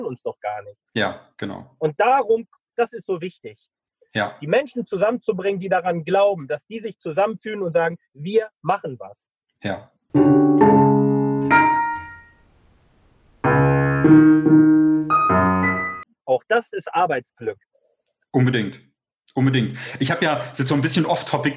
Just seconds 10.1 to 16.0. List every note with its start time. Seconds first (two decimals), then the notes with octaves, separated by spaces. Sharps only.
10.14 D3 C#4 F#4 G4
10.61 C#3 G#3 A5
11.51 A#5 F6 A#6 D7
13.44 C#2
14.04 D#3
14.46 D#3
15.10 D#6
15.29 F#2
15.63 B6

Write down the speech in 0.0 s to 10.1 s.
uns doch gar nicht. Ja, genau. Und darum, das ist so wichtig. Ja. Die Menschen zusammenzubringen, die daran glauben, dass die sich zusammenfühlen und sagen, wir machen was. Ja.